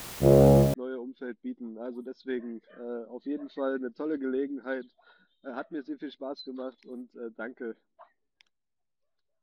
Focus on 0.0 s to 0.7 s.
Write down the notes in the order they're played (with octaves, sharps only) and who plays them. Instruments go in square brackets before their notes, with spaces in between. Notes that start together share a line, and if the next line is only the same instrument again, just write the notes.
[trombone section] C#2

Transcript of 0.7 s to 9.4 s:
neue Umfeld bieten. Also deswegen äh, auf jeden Fall eine tolle Gelegenheit. Äh, hat mir sehr viel Spaß gemacht und äh, danke.